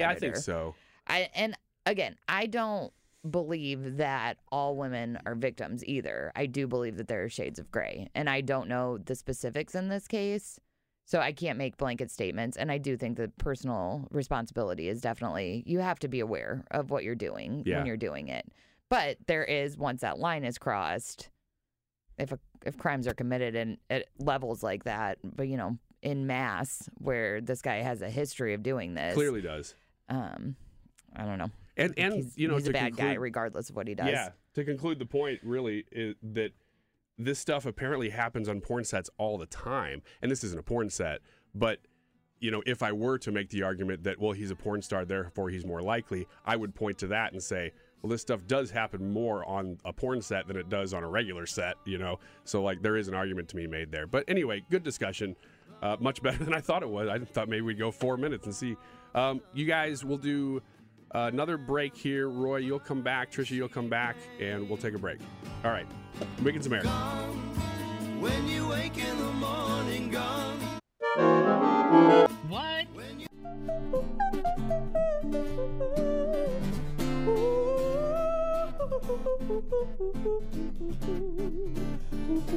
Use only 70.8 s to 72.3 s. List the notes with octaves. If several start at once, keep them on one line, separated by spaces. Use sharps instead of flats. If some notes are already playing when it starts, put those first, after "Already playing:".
A#4 D5
E3 A#3 F#4 C5 C#5
G3 G#3 C4
A#3 C#4 D4 G4 G#4
E3 F3 C#4 D4 E4
A4 B4 E5 F5 G#5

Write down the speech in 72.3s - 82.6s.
What?